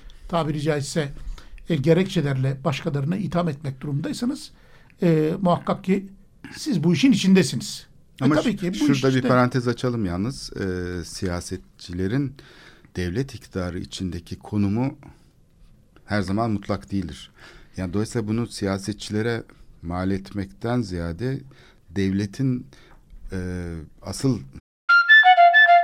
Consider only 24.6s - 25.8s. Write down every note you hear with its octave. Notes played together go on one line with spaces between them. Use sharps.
F6
A6
F#5
F5
A6
F5